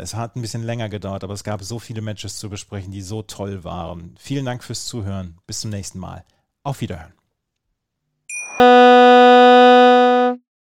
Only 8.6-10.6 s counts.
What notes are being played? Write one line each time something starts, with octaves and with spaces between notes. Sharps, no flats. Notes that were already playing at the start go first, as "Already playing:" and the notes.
Already playing: B3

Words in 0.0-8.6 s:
Es hat ein bisschen länger gedauert, aber es gab so viele Matches zu besprechen, die so toll waren. Vielen Dank fürs Zuhören. Bis zum nächsten Mal. Auf Wiederhören.